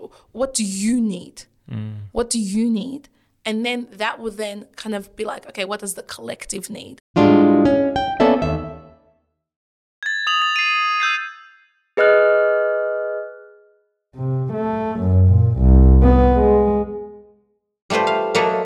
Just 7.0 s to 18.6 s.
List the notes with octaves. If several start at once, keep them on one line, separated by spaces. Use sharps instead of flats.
A2 G3 G#3 D4 F4 F#4
C#4
G5
A#3 B3 C#4 A4 D5 E5
D#2 E5
G#6 A6
D#6 F7 F#7
A6
C7 D#7
E6 G6 G#6 C7
G#4 B4 D#5 F6 F#6
C3
A3
F#2
A#2
C2
B3
G#3
G3 A3 F4 B4 C5
F5
F#3 A#3 A4 B4 D#5 E5